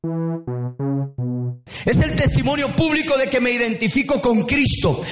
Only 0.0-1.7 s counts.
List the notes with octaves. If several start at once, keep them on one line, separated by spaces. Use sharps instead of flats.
E3
B2
C#3
B2